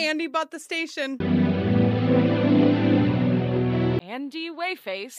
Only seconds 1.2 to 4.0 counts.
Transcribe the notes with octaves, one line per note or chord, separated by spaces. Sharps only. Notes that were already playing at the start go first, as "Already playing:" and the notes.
Already playing: F#2 E3 G3 B3
A2 E3 G3 B3
C4
D4
E2 B2 F#3
E4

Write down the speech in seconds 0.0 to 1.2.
Andy bought the station.